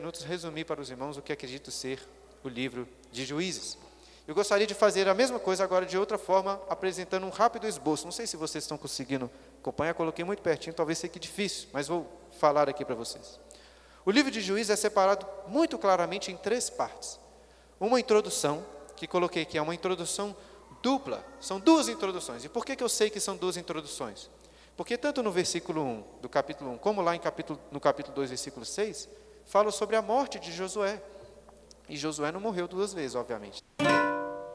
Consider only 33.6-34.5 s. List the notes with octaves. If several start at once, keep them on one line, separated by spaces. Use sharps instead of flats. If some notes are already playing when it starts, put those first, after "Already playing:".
D4 F4 B4